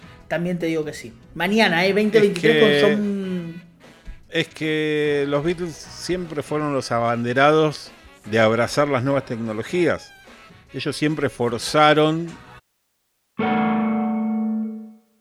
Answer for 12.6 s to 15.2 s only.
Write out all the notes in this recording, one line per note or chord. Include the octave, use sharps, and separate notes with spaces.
A3 A4 A#4 D5 F#5